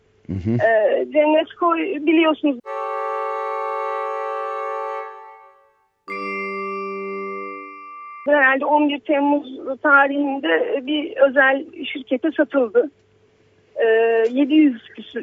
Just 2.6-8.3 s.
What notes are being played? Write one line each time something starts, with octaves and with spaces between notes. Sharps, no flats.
G4 A4 C#5
G2 D6 C7 D7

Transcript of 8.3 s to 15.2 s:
herhalde 11 Temmuz tarihinde bir özel şirkete satıldı. E, 700 küsür